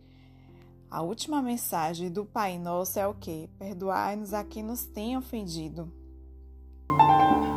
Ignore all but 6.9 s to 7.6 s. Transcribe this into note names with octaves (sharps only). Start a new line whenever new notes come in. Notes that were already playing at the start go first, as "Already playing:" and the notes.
Already playing: F2 D3 C6
A5
G5
G5
D2 D3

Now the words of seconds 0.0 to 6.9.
A última mensagem do Pai Nosso é o que? Perdoai-nos a quem nos tem ofendido.